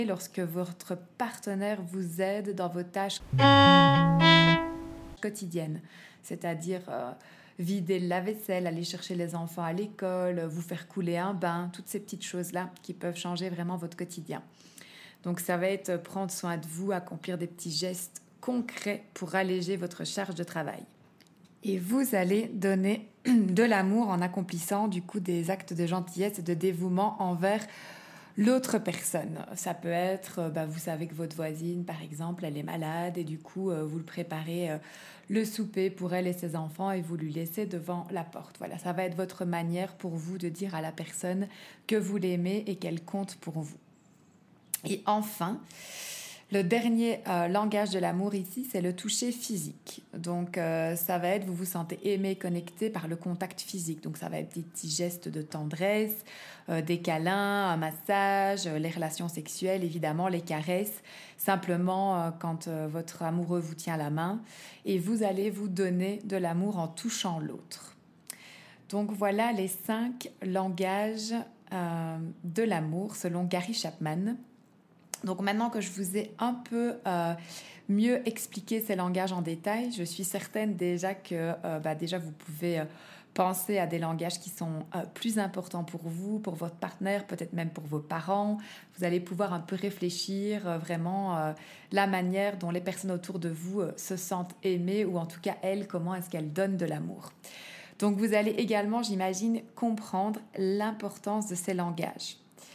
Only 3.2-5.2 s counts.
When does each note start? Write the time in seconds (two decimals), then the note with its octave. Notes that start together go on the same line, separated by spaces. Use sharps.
3.33 C3
3.39 A#2 C#4
3.54 G#2
3.66 F3
3.80 E3
3.88 C#3
3.96 E3
4.21 E4